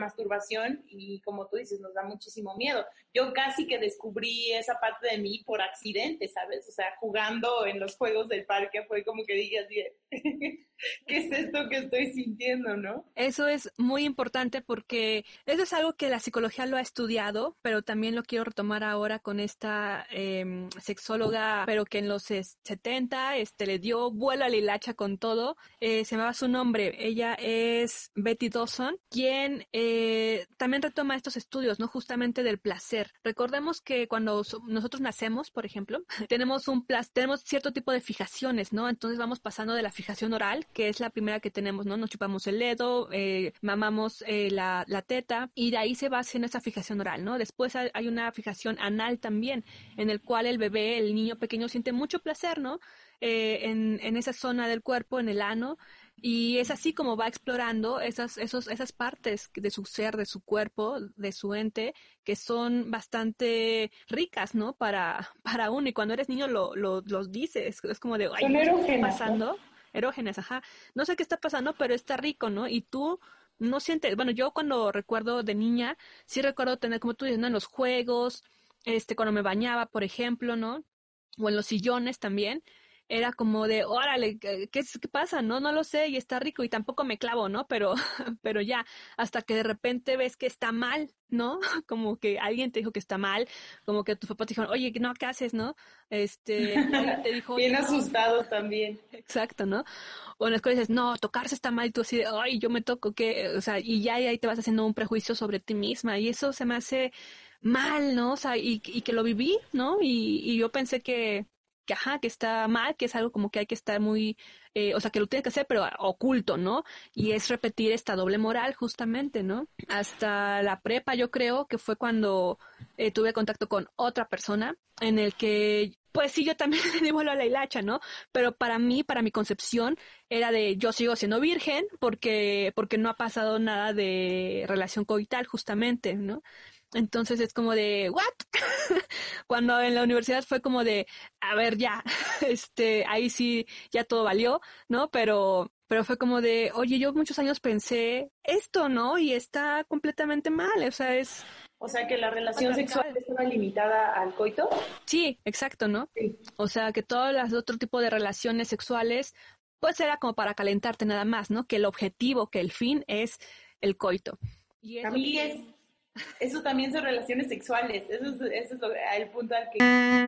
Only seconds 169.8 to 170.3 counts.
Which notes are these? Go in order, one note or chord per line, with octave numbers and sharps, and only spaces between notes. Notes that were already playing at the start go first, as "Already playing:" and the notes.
Already playing: B3